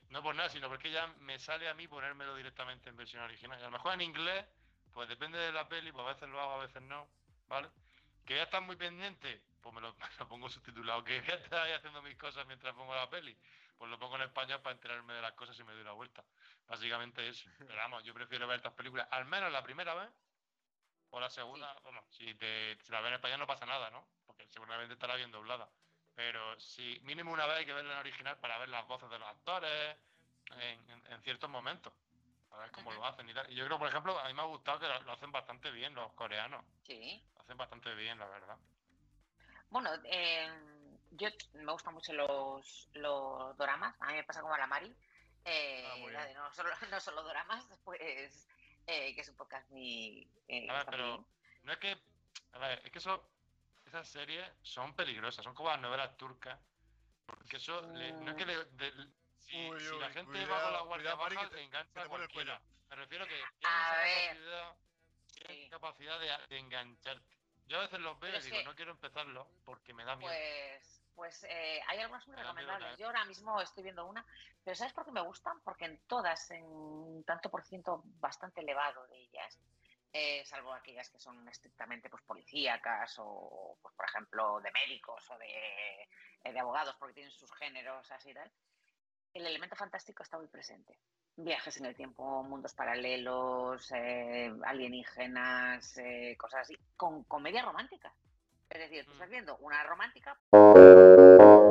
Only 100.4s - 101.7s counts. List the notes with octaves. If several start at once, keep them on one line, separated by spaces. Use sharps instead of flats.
G#2
F#2
F#2
F#2
G#2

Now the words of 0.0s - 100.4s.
no por nada, sino porque ya me sale a mí ponérmelo directamente en versión original. Y a lo mejor en inglés, pues depende de la peli, pues a veces lo hago, a veces no, ¿vale? Que ya estás muy pendiente, pues me lo, me lo pongo subtitulado. Que ya estás ahí haciendo mis cosas mientras pongo la peli, pues lo pongo en español para enterarme de las cosas y me doy la vuelta. Básicamente eso. Pero vamos, yo prefiero ver estas películas, al menos la primera vez, o la segunda, vamos, si, te, si la ves en español no pasa nada, ¿no? Porque seguramente estará bien doblada. Pero si mínimo una vez hay que verla en original para ver las voces de los actores en, en- en ciertos momentos. Para ver cómo lo hacen y tal. Y yo creo, por ejemplo, a mí me ha gustado que lo, lo hacen bastante bien los coreanos. Sí. Lo hacen bastante bien, la verdad. Bueno, eh, yo me gustan mucho los, los doramas. A mí me pasa como a la Mari. Eh, Ah, la de no solo, no solo doramas, pues eh, que es un podcast muy. eh, A ver, pero no es que. A ver, es que eso, esas series son peligrosas, son como las novelas turcas. Porque eso, le- no es que le. de- si, Uy, si uy, la gente cuidado, va con la guardia cuidado, Mari, baja, te- engancha a te el cualquiera. Me refiero que A ver. capacidad, Sí. capacidad de, de engancharte. Yo a veces los veo Pero y digo, que- no quiero empezarlo porque me da miedo. Pues, pues eh, hay algunas muy miedo recomendables. Yo ahora mismo estoy viendo una, pero ¿sabes por qué me gustan? Porque en todas, en un tanto por ciento bastante elevado de ellas, eh, salvo aquellas que son estrictamente pues, policíacas o, pues, por ejemplo, de médicos o de, eh, de abogados, porque tienen sus géneros así y tal, el elemento fantástico está muy presente. Viajes en el tiempo, mundos paralelos, eh, alienígenas, eh, cosas así, con comedia romántica. Es decir, tú estás Mm. viendo una romántica,